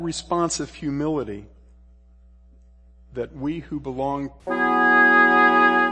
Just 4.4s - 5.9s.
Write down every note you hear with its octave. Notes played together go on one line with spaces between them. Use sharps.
F#3 B3 E4 G#4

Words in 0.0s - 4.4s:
responsive humility that we who belong